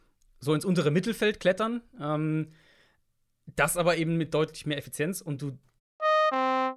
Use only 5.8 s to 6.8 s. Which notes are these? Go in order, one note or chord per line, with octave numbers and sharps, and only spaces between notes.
D#5
C4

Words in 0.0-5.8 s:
so ins untere Mittelfeld klettern. Ähm, das aber eben mit deutlich mehr Effizienz und du